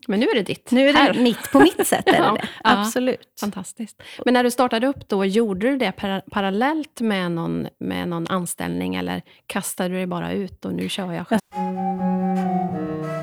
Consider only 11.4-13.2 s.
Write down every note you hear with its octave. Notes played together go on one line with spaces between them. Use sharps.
F#3 G#5
G5
F#3 G#5
G5
G5
F3 F#5
D#3 E5
E5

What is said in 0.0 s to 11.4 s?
Men nu är det ditt. Nu är det Här. mitt på mitt sätt. Är det Ja, det. Absolut. Fantastiskt. Men när du startade upp då, gjorde du det para- parallellt med någon, med någon anställning eller kastade du dig bara ut och nu kör jag själv?